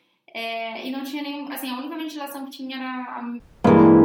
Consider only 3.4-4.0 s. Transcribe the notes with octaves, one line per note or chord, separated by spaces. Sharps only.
G2 E3 G3 G#3 A#3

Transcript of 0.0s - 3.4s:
É, e não tinha nem, assim, a única ventilação que tinha era